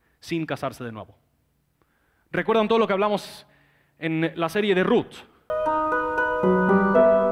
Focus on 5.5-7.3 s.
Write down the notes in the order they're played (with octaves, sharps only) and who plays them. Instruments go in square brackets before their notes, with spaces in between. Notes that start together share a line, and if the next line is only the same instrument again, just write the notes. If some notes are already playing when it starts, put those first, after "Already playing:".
Already playing: [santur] B4 D#5
D#4
B4
B4
[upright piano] F#3 [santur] B4
[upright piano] G3 [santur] G4
[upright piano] B3 [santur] E5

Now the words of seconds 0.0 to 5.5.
sin casarse de nuevo. ¿Recuerdan todo lo que hablamos en la serie de Ruth?